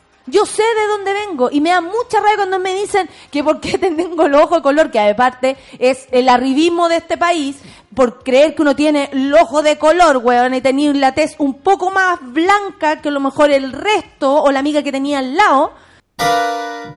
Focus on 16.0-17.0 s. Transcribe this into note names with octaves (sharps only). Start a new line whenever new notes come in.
D4 A#4 B4 F5 A#5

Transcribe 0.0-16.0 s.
Yo sé de dónde vengo y me da mucha rabia cuando me dicen que por qué tengo los ojos de color, que aparte es el arribismo de este país, por creer que uno tiene el ojo de color, weón, y tener la tez un poco más blanca que a lo mejor el resto o la amiga que tenía al lado,